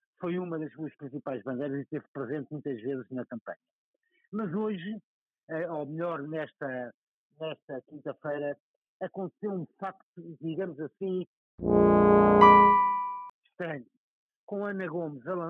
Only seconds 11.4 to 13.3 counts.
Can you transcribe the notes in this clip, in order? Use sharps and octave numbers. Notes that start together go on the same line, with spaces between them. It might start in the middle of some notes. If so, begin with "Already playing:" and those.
A#1 F2 G#3
B5 D6